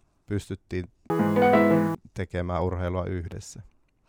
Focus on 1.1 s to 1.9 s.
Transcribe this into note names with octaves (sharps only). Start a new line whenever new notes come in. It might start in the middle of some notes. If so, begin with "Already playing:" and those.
Already playing: E3 G#4
G#2
B3
F#5
G#2 E4 E5
E3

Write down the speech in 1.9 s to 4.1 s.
tekemään urheilua yhdessä.